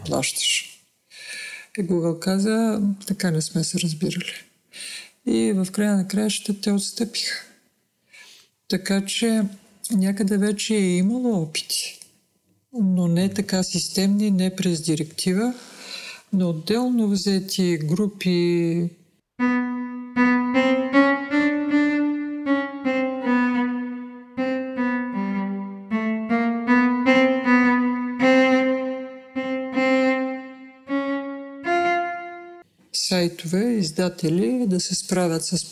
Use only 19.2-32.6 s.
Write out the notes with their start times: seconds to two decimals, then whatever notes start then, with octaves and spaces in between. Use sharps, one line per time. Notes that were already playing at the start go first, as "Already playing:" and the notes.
19.40 B3
20.16 B3
20.55 C4
20.93 C#4
21.31 D4
21.69 D4
22.46 C#4
22.85 C4
23.23 B3
24.38 C4
24.76 B3
25.14 G3
25.91 A3
26.30 A#3
26.68 B3
27.06 C4
27.44 B3
28.20 C4
29.36 C4
29.74 C4
30.88 C#4
31.65 F4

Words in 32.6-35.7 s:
сайтове, издатели да се справят с